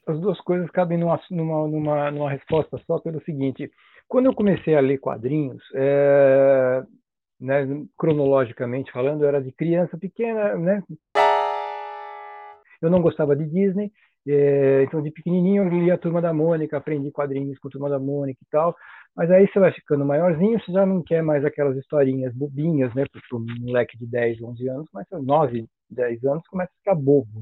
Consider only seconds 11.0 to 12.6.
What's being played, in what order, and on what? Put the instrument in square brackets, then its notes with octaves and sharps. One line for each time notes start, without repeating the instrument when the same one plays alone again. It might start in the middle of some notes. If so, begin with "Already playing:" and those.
[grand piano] G#4 D5 E5 F#5 A5 A#5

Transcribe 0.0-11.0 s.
As duas coisas cabem numa, numa, numa, numa resposta só pelo seguinte: quando eu comecei a ler quadrinhos, é, né, cronologicamente falando, eu era de criança pequena, né,